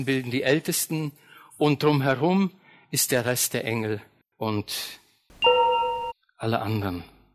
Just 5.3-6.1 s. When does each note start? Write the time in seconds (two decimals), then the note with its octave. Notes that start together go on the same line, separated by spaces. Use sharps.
5.42 B4 A#5 F7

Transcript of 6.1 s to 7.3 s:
alle anderen.